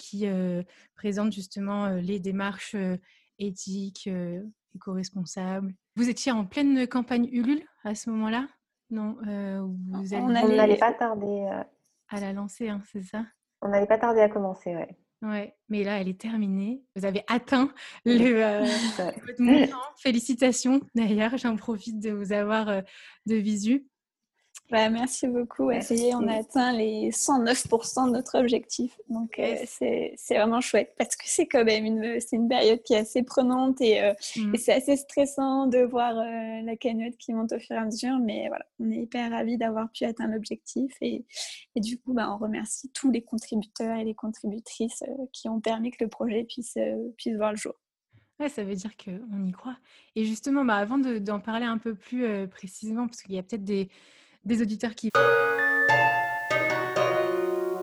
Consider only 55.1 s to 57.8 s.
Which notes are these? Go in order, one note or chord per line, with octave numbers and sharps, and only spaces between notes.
A#3 C#4 A#4 D#6 F#6
A6
F5 A5
D#4
F#4
F#3 F4 D#5